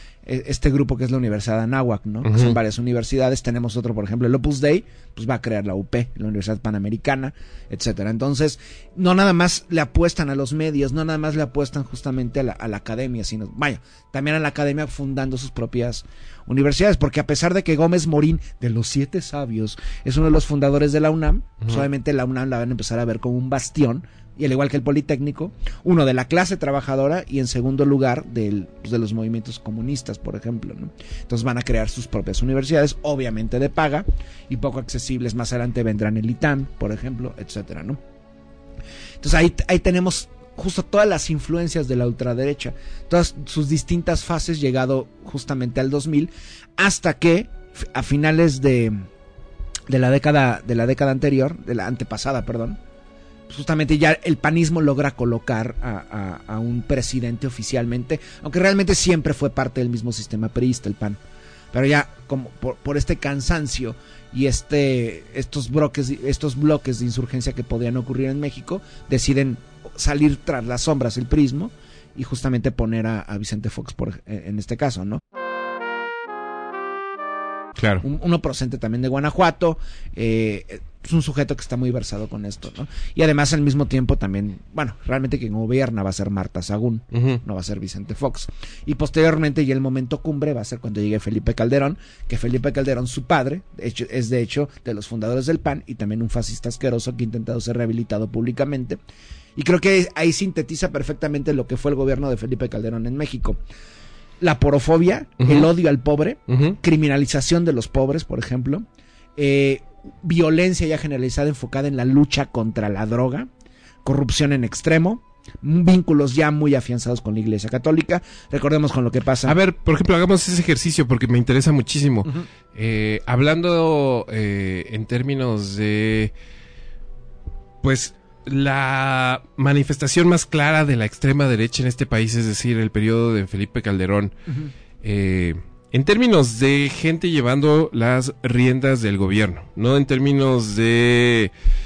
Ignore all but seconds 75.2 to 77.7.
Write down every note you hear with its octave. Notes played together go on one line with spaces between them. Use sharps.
G3 A#3 F4 C5
A#4
G3 C4 F4 G#4
G4
G#3 D#4 G4 D5